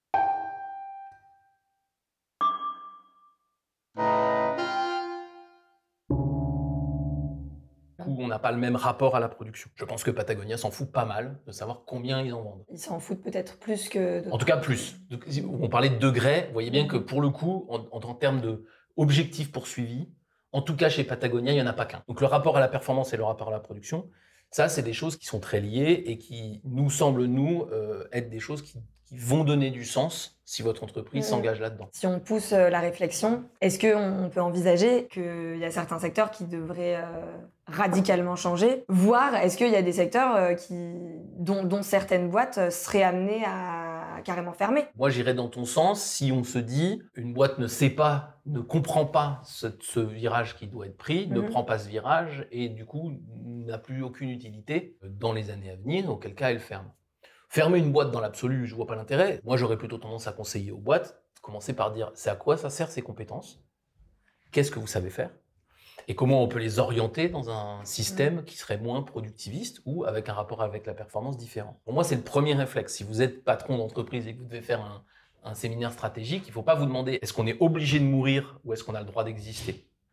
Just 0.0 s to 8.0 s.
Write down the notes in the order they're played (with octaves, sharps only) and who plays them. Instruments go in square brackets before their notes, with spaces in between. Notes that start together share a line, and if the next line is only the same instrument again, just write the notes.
[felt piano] G5
[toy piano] D6
[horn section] A2 C#3 D#4 B4 A#5
F4 G5
[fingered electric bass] D2 C3 C#4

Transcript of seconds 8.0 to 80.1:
coup on n'a pas le même rapport à la production. Je pense que Patagonia s'en fout pas mal de savoir combien ils en vendent. Ils s'en foutent peut-être plus que. En tout cas plus. On parlait de degrés, vous voyez bien que pour le coup, en, en, en termes de objectifs poursuivis, en tout cas chez Patagonia, il y en a pas qu'un. Donc le rapport à la performance et le rapport à la production, ça c'est des choses qui sont très liées et qui nous semblent nous euh, être des choses qui, qui vont donner du sens si votre entreprise s'engage là-dedans. Si on pousse euh, la réflexion, est-ce qu'on on peut envisager qu'il y a certains secteurs qui devraient euh, radicalement changer? Voire est-ce qu'il y a des secteurs qui, dont, dont certaines boîtes seraient amenées à carrément fermer Moi, j'irais dans ton sens si on se dit une boîte ne sait pas, ne comprend pas ce, ce virage qui doit être pris, ne Mhm. prend pas ce virage et du coup n'a plus aucune utilité dans les années à venir, auquel cas elle ferme. Fermer une boîte dans l'absolu, je vois pas l'intérêt. Moi, j'aurais plutôt tendance à conseiller aux boîtes, commencer par dire c'est à quoi ça sert ces compétences, qu'est-ce que vous savez faire, et comment on peut les orienter dans un système qui serait moins productiviste ou avec un rapport avec la performance différent? Pour moi, c'est le premier réflexe. Si vous êtes patron d'entreprise et que vous devez faire un, un séminaire stratégique, il faut pas vous demander est-ce qu'on est obligé de mourir ou est-ce qu'on a le droit d'exister?